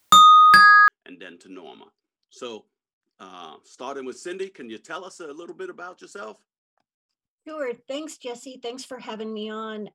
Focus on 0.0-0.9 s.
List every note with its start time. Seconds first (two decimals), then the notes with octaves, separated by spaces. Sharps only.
0.12 D#6
0.54 G#6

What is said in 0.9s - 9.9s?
and then to Norma. So, uh, starting with Cindy, can you tell us a little bit about yourself? Sure. Thanks, Jesse. Thanks for having me on.